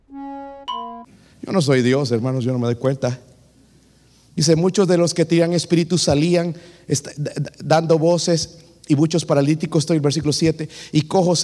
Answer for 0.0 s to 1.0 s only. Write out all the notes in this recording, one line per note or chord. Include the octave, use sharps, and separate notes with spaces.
C#4
A#3 B5 C6